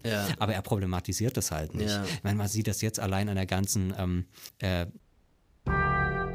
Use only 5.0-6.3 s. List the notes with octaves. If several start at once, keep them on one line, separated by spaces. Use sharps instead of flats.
F1 C#2 F#2 F#3 G4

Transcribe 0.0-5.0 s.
ja. aber er problematisiert das halt nicht. Ich meine, man sieht das jetzt allein an der ganzen ähm, äh,